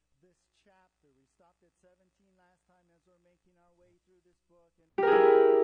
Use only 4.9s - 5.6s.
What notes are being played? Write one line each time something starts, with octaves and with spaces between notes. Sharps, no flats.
E4 G4 G#4 A#4